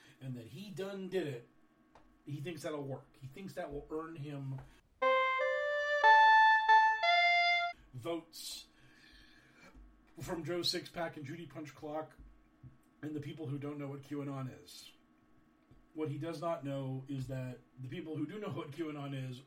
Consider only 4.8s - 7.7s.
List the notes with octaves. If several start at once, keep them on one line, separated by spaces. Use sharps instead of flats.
C5
D5
A5
A5
F5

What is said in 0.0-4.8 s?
and that he done did it, he thinks that'll work. He thinks that will earn him